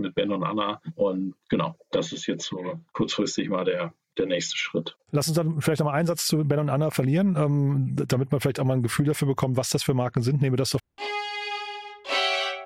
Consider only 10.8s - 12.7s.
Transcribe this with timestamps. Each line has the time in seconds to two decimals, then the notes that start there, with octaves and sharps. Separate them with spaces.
11.01 G#4
12.07 G4 C#5 E5 F#5 G5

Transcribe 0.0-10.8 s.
mit Ben und Anna. Und genau, das ist jetzt so kurzfristig mal der, der nächste Schritt. Lass uns dann vielleicht nochmal einen Satz zu Ben und Anna verlieren, ähm, damit man vielleicht auch mal ein Gefühl dafür bekommt, was das für Marken sind. Nehmen wir das doch